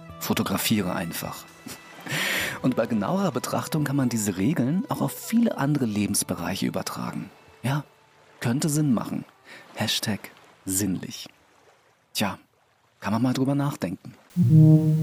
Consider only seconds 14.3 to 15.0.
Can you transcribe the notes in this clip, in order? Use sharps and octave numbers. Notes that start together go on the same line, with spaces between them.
F3
A#2
D#3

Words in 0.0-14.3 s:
fotografiere einfach. Und bei genauerer Betrachtung kann man diese Regeln auch auf viele andere Lebensbereiche übertragen. Ja, könnte Sinn machen. Hashtag sinnlich. Tja, kann man mal drüber nachdenken.